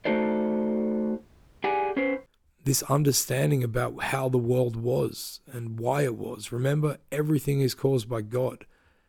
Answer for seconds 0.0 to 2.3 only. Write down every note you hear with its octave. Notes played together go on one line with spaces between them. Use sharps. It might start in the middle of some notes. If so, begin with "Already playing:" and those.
A3 D#4 F#4 A4 C5 D5
G4 G#4 D5 F#5 G#5
C#4 B4 C5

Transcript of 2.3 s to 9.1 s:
this understanding about how the world was and why it was. Remember, everything is caused by God,